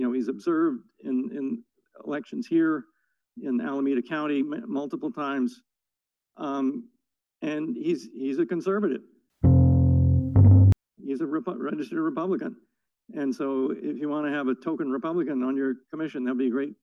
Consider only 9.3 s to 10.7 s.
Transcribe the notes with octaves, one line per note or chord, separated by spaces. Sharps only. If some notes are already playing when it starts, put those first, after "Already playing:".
F2 C3 C4
G2 D3 C4
A#3
C4